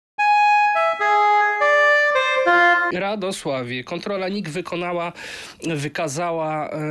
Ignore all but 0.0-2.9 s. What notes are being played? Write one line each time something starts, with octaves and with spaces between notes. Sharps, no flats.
G#5
E5
G#4
D5
C5
F4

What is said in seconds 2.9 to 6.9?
Radosławie, kontrola NIK wykonała, wykazała,